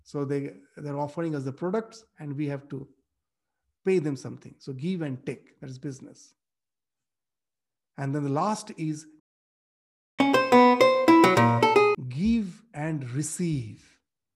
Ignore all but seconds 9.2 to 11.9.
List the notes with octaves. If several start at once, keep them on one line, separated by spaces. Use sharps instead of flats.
C#4
C5
B3
C5
E4
F#3
A#2
A4
G#4